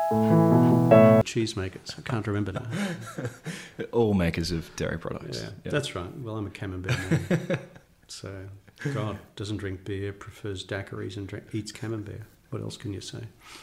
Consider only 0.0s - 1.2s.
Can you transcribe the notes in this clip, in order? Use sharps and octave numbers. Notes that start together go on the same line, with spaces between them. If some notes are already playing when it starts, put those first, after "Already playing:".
Already playing: E5 G#5
A2
E3
B2
B2
A2 C#5 E5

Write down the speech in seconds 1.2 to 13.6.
cheesemakers? I can't remember now. All makers of dairy products. Yeah, Yeah. that's right. Well, I'm a camembert man. so, God doesn't drink beer, prefers daiquiris, and drink, eats camembert. What else can you say?